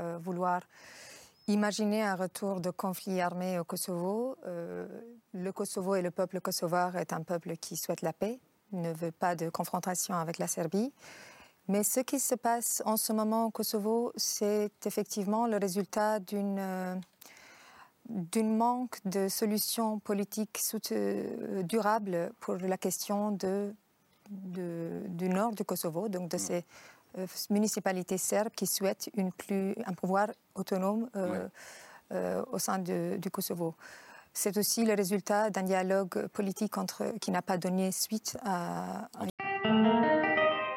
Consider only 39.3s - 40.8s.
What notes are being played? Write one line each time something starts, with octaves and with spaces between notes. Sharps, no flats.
G4
A3
A#3
D#4
G4
D#5
C5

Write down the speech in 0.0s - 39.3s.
euh, vouloir imaginer un retour de conflit armé au Kosovo. Euh, le Kosovo et le peuple kosovar est un peuple qui souhaite la paix, ne veut pas de confrontation avec la Serbie. Mais ce qui se passe en ce moment au Kosovo, c'est effectivement le résultat d'une euh, d'une manque de solutions politiques durables pour la question de, de- du nord du Kosovo, donc de ces euh, municipalités serbes qui souhaitent une plus, un pouvoir autonome euh, Ouais. euh, au sein de- du Kosovo. C'est aussi le résultat d'un dialogue politique entre, qui n'a pas donné suite à, une